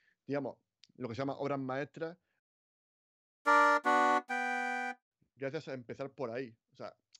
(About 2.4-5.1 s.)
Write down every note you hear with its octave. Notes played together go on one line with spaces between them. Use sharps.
D4 A#4 D5
B3 D4 F#4
B3 G5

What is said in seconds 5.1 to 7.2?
gracias a empezar por ahí. O sea,